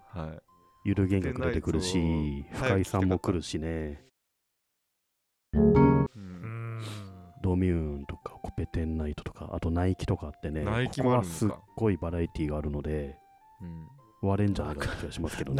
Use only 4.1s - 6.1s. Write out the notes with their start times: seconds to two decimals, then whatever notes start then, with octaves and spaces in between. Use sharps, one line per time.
5.54 D2 F3 F#3 G#4
5.75 D#2 C#3 C#4 A#5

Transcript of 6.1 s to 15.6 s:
ううん。んドミューンとかコペテンナイトとかあとナイキとかあってねナイキここはすっもあるんですか？ごいバラエティーがあるのでうん。割れんじゃないかって気がしますけどね。